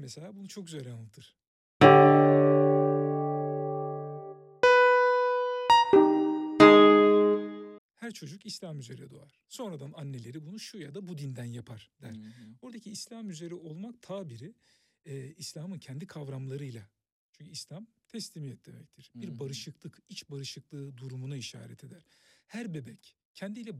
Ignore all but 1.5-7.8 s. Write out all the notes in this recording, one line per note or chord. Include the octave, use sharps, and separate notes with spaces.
D3 G4 C#5 D#5
B4
A#5
D#4 G4
G#3 D#4 G#4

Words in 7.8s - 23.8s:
Her çocuk İslam üzere doğar. Sonradan anneleri bunu şu ya da bu dinden yapar der. Hı hı. Oradaki İslam üzere olmak tabiri e, İslam'ın kendi kavramlarıyla. Çünkü İslam teslimiyet demektir. Bir barışıklık, iç barışıklığı durumuna işaret eder. Her bebek kendiyle